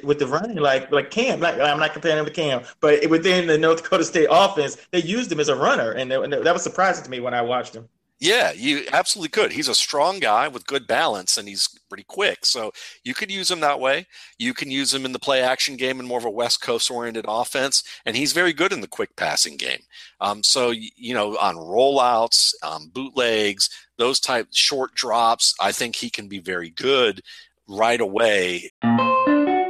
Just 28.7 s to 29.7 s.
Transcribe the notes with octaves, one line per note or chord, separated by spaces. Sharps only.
A#2
C5
D4
F#4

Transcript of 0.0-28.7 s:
with the running, like like Cam. Like I'm not comparing him to Cam, but within the North Dakota State offense, they used him as a runner, and, they, and that was surprising to me when I watched him. Yeah, you absolutely could. He's a strong guy with good balance and he's pretty quick. So you could use him that way. You can use him in the play action game and more of a West Coast oriented offense. And he's very good in the quick passing game. Um, so, you know, on rollouts, um, bootlegs, those type short drops, I think he can be very good right away